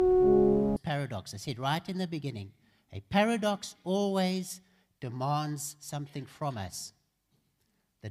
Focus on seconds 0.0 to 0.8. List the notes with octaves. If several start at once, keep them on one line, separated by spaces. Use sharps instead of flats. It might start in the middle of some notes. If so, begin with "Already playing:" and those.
Already playing: F#4
C#3 G#3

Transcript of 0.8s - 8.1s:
paradox, I said right in the beginning, a paradox always demands something from us. The